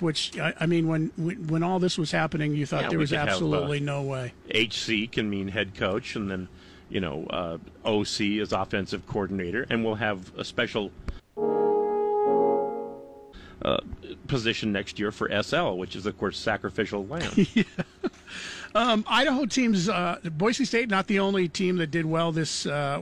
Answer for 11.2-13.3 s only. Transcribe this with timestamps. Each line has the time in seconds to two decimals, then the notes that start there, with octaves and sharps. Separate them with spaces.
11.37 G2 D#3 A#3 G#4
12.23 C3 F3 A#3 C#4